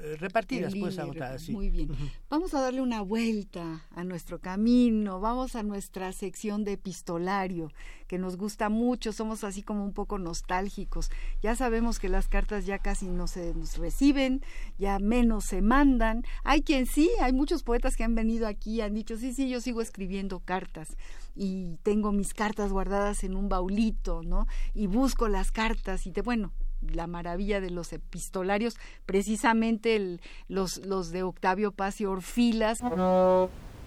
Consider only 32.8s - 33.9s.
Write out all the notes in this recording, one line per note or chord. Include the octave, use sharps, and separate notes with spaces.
B3
E3
F#3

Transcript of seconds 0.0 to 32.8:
repartidas, pues agotadas. Muy bien. Vamos a darle una vuelta a nuestro camino, vamos a nuestra sección de epistolario, que nos gusta mucho, somos así como un poco nostálgicos. Ya sabemos que las cartas ya casi no se nos reciben, ya menos se mandan. Hay quien sí, hay muchos poetas que han venido aquí han dicho, sí, sí, yo sigo escribiendo cartas y tengo mis cartas guardadas en un baulito, ¿no? Y busco las cartas y te, bueno, la maravilla de los epistolarios, precisamente los, los de Octavio Paz y Orfilas,